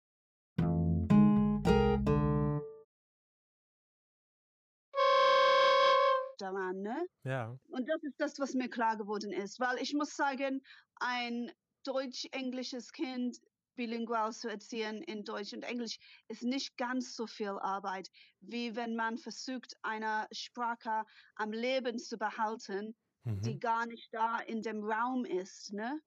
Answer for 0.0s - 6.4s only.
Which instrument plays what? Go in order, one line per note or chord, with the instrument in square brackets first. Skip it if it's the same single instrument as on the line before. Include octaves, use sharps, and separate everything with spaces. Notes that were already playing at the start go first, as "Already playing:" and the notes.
[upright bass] F2 A3 [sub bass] E3
[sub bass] F1 [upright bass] D3 D#4 [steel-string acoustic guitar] G#3
[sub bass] G#1 [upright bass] D3
[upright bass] C2 G#3 [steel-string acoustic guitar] G#4 A#4 G5
[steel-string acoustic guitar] D3
[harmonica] C5 C#5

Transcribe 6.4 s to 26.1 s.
daran, ne? Ja. Und das ist das, was mir klar geworden ist, weil ich muss sagen, ein deutsch-englisches Kind bilingual zu erziehen in Deutsch und Englisch ist nicht ganz so viel Arbeit, wie wenn man versucht, eine Sprache am Leben zu behalten Mhm. die gar nicht da in dem Raum ist. Ne?